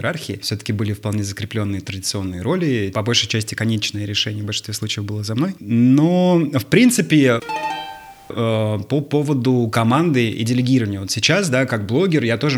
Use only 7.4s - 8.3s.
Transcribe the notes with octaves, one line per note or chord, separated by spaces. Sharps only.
A#4
A5
D#5
A5
G5